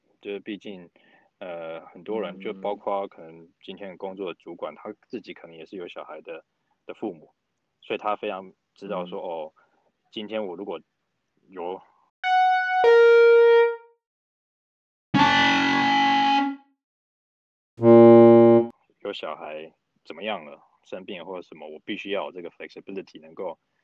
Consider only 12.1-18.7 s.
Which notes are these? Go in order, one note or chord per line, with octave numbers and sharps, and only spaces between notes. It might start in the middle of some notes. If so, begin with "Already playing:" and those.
F#5
A#4
C#4 A5
A#2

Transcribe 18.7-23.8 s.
有小孩 怎么样了，生病或者什么，我必须要有这个 flexibility，能够